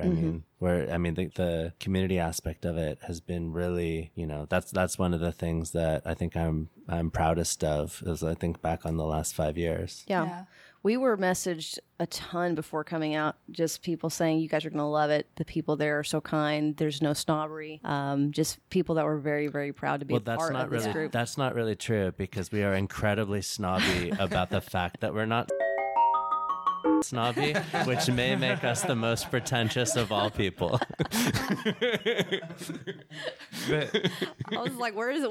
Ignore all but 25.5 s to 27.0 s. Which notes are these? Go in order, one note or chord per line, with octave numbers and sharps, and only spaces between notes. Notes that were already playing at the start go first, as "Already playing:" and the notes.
Already playing: G4 C#5
E5
G5
A#5
D#6
D#6
C#6
C#6
D#4 G#4 B4